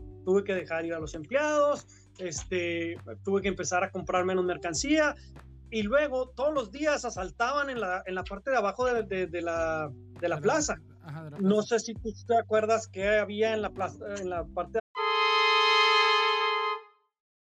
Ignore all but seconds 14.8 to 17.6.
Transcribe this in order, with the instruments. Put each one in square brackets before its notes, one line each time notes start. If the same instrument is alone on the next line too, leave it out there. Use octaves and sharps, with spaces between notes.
[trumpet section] G#4 A4 C6 D#6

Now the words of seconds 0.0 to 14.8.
Tuve que dejar ir a los empleados, este, tuve que empezar a comprar menos mercancía y luego todos los días asaltaban en la, en la parte de abajo de, de, la, de la, plaza. No sé si tú te acuerdas que había en la, plaza, en la parte de